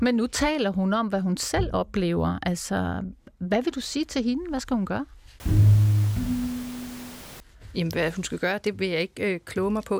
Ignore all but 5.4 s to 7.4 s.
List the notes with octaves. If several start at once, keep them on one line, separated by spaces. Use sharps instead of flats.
G#2 D#4
B3